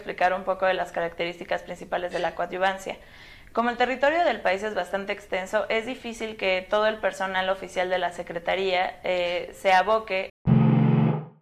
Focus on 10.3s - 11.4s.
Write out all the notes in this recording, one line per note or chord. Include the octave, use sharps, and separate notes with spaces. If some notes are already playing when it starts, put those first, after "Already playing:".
C3 D#3 F3 A3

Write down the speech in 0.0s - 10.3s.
explicar un poco de las características principales de la coadyuvancia. Como el territorio del país es bastante extenso, es difícil que todo el personal oficial de la Secretaría eh, se aboque